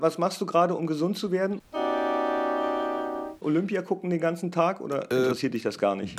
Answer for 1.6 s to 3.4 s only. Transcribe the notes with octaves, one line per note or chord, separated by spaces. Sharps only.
B3 C#4 D#4 F#4 G4 D5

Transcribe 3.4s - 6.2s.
Olympia gucken den ganzen Tag oder Äh, interessiert dich das gar nicht?